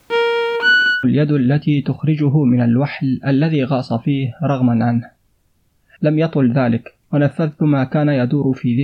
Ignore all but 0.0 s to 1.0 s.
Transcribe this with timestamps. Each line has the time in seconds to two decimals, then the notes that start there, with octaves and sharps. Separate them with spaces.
0.11 A#4
0.62 F#6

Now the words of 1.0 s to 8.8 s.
اليد التي تخرجه من الوحل الذي غاص فيه رغما عنه. لم يطل ذلك. ونفذت ما كان يدور في